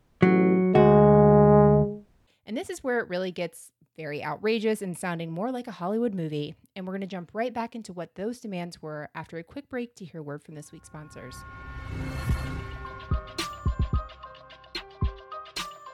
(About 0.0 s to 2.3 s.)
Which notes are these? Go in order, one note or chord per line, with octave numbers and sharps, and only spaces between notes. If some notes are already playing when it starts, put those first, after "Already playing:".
A1 F#3
D2 G#3 F#4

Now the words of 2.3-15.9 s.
And this is where it really gets very outrageous and sounding more like a hollywood movie. And we're going to jump right back into what those demands were after a quick break to hear word from this week's sponsors.